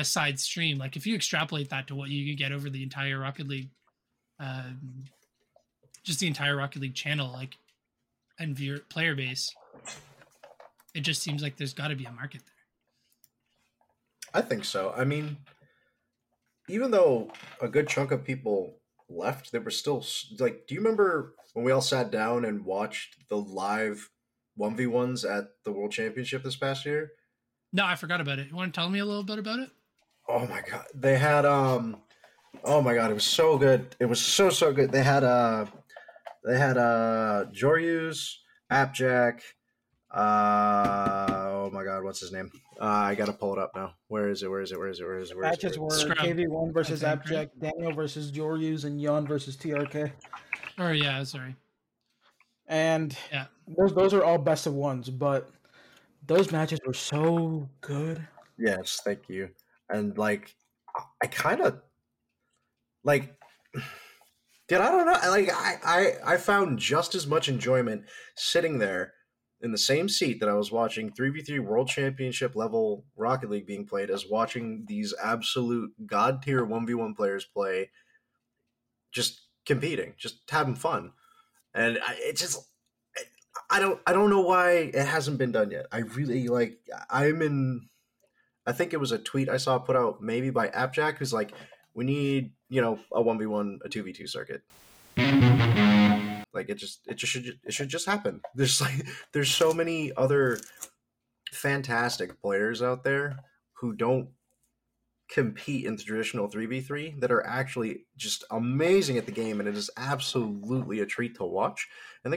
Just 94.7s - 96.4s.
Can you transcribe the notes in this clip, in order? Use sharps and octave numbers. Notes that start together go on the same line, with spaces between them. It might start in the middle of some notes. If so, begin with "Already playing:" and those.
B2
C#3
B2
A#2
G#2